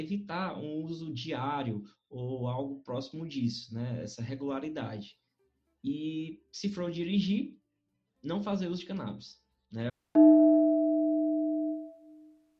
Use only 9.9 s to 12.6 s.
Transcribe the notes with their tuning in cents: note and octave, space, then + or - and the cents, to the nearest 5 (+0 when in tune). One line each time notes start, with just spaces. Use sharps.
D#4 -20 E5 -10